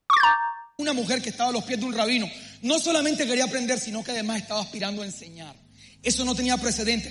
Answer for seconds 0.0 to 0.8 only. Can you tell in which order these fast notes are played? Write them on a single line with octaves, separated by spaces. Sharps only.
C#6 D6 A6 G6 A#5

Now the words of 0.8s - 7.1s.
una mujer que estaba a los pies de un rabino no solamente quería aprender, sino que además estaba aspirando a enseñar. Eso no tenía precedente.